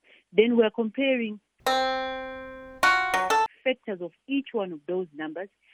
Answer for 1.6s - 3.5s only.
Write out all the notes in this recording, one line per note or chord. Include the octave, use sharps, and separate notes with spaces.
C4
F4 F#4
F#3
A4